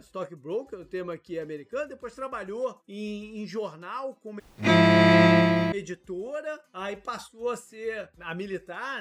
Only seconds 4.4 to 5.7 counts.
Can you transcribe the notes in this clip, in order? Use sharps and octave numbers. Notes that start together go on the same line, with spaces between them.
G#2 F3 E4